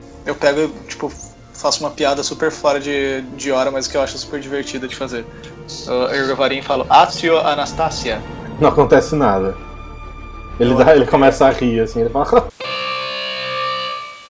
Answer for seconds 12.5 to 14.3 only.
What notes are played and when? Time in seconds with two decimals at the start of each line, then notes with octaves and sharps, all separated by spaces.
12.61 C5 D5